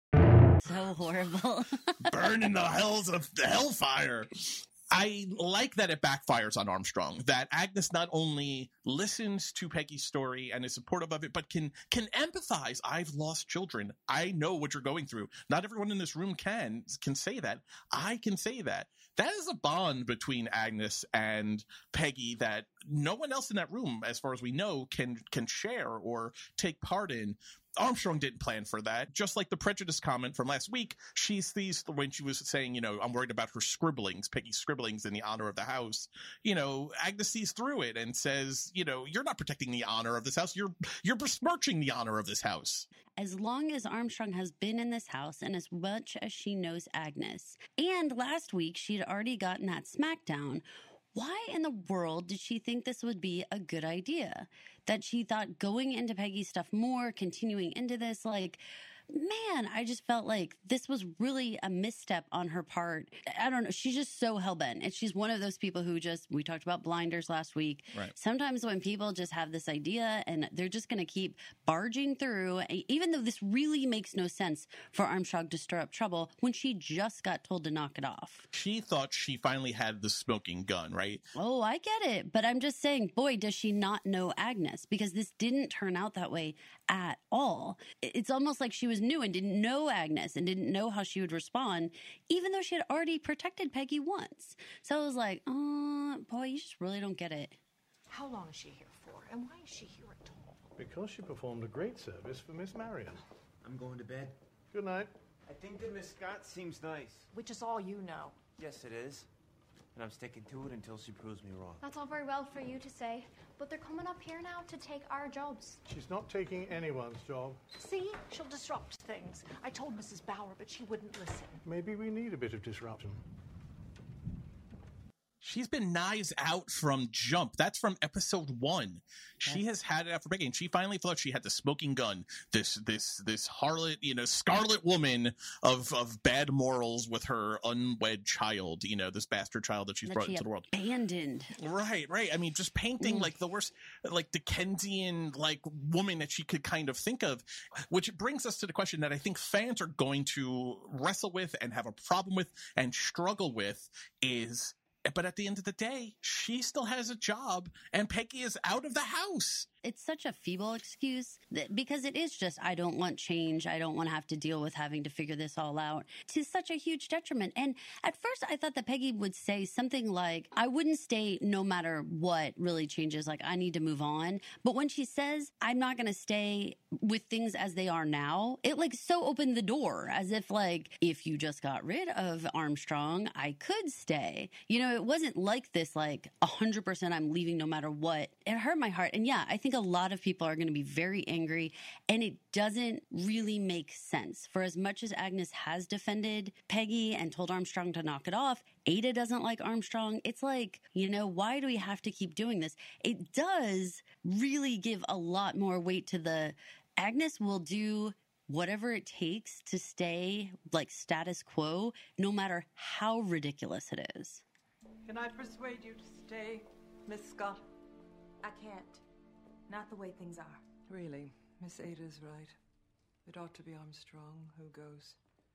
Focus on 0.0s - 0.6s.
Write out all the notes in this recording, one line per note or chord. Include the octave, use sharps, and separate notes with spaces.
F2 A#2 D3 E3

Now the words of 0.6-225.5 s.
So horrible. Burn in the hells of the hellfire. I like that it backfires on Armstrong. That Agnes not only listens to Peggy's story and is supportive of it, but can can empathize. I've lost children. I know what you're going through. Not everyone in this room can can say that. I can say that. That is a bond between Agnes and Peggy that no one else in that room, as far as we know, can can share or take part in. Armstrong didn't plan for that. Just like the prejudice comment from last week, she sees when she was saying, you know, I'm worried about her scribblings, Peggy's scribblings in the honor of the house. You know, Agnes sees through it and says, you know, you're not protecting the honor of this house. You're you're besmirching the honor of this house. As long as Armstrong has been in this house and as much as she knows Agnes. And last week she'd already gotten that smackdown. Why in the world did she think this would be a good idea? That she thought going into Peggy's stuff more, continuing into this, like, man, I just felt like this was really a misstep on her part. I don't know. She's just so hell bent. And she's one of those people who just, we talked about blinders last week. Right. Sometimes when people just have this idea and they're just going to keep barging through, even though this really makes no sense for Armstrong to stir up trouble when she just got told to knock it off. She thought she finally had the smoking gun, right? Oh, I get it. But I'm just saying, boy, does she not know Agnes because this didn't turn out that way at all. It's almost like she was new and didn't know Agnes and didn't know how she would respond, even though she had already protected Peggy once. So I was like, oh, boy, you just really don't get it. How long is she here for? And why is she here at all? Because she performed a great service for Miss Marion. I'm going to bed. Good night. I think that Miss Scott seems nice. Which is all you know. Yes, it is. And I'm sticking to it until she proves me wrong. That's all very well for you to say, but they're coming up here now to take our jobs. She's not taking anyone's job. See? She'll disrupt things. I told Mrs. Bauer, but she wouldn't listen. Maybe we need a bit of disruption. She's been knives out from jump. That's from episode one. She has had it out for Peggy, she finally thought she had the smoking gun. This this this harlot, you know, scarlet woman of of bad morals with her unwed child. You know, this bastard child that she's That brought she into the world. abandoned. Right, right. I mean, just painting mm. like the worst, like Dickensian like woman that she could kind of think of, which brings us to the question that I think fans are going to wrestle with and have a problem with and struggle with is. But at the end of the day, she still has a job and Peggy is out of the house. It's such a feeble excuse that, because it is just, I don't want change. I don't want to have to deal with having to figure this all out to such a huge detriment. And at first I thought that Peggy would say something like, I wouldn't stay no matter what really changes. Like I need to move on. But when she says, I'm not going to stay with things as they are now, it like so opened the door as if like, if you just got rid of Armstrong, I could stay. You know, it wasn't like this, like hundred percent I'm leaving no matter what. It hurt my heart. And yeah, I think a lot of people are going to be very angry and it doesn't really make sense. For as much as Agnes has defended Peggy and told Armstrong to knock it off, Ada doesn't like Armstrong. It's like, you know, why do we have to keep doing this? It does really give a lot more weight to the Agnes will do whatever it takes to stay like status quo, no matter how ridiculous it is. Can I persuade you to stay, Miss Scott? I can't. Not the way things are. Really, Miss Ada's right. It ought to be Armstrong who goes.